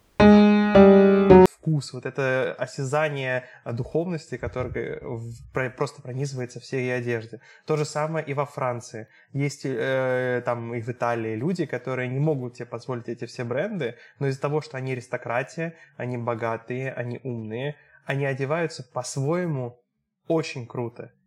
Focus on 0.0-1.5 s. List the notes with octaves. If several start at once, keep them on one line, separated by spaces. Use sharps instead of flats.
G#3
G3
F#3